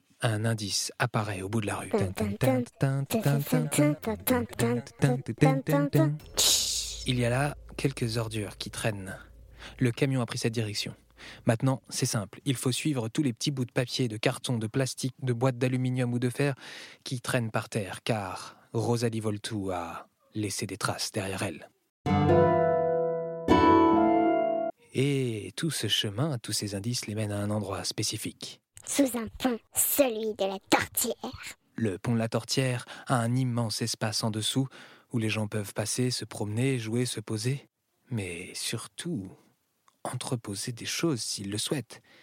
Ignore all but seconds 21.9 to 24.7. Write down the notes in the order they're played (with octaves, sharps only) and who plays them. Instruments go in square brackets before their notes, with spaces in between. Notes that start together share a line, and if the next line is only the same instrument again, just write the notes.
[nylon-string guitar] G2 D3
[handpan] E3 B4 E5 [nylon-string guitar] F4
[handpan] D4 [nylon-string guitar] E4 F#4 A4
[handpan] A3 F5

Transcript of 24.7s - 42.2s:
Et tout ce chemin, tous ces indices les mènent à un endroit spécifique. Sous un pont, celui de la tortière. Le pont de la Tortière a un immense espace en dessous où les gens peuvent passer, se promener, jouer, se poser, mais surtout entreposer des choses s'ils le souhaitent.